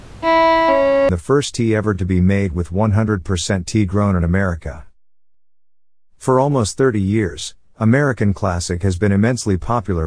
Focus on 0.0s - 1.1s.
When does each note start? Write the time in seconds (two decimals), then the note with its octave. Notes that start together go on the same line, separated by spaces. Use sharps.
0.23 E4
0.68 C#4